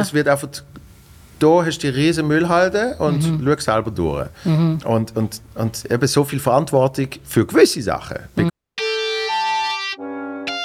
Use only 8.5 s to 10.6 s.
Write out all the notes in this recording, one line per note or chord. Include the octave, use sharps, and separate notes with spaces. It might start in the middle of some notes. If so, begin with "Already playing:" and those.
G4 A4
A5
G2 C#4
F5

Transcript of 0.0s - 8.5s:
es wird einfach, da hast du die riesen Müllhalde und Mhm. schau selber durch. Und, und, und eben so viel Verantwortung für gewisse Sachen bei Mhm.